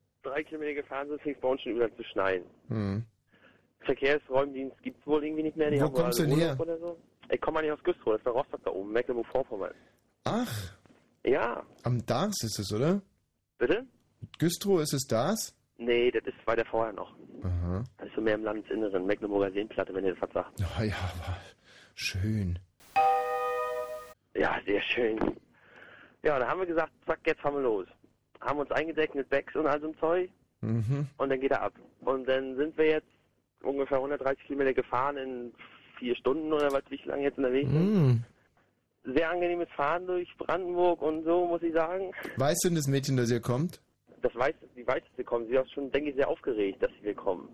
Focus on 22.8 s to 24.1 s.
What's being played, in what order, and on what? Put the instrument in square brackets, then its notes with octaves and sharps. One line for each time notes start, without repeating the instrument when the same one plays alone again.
[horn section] B4 D#5 [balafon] G5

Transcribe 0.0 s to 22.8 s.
drei Kilometer gefahren sind, fing es bei uns schon wieder zu schneien. Hm. Verkehrsräumdienst gibt's wohl irgendwie nicht mehr. Die Wo kommst du denn Oder so. Ich komme mal nicht aus Güstrow, das ist bei Rostock da oben, Mecklenburg-Vorpommern. Ach, Ja, am Dars ist es, oder? bitte? Güstrow ist es Dars? Nee, das ist weiter vorher noch. Aha. Das ist so mehr im Landesinneren, Mecklenburger Seenplatte, wenn ihr das was sagt. Ja, ja, aber schön.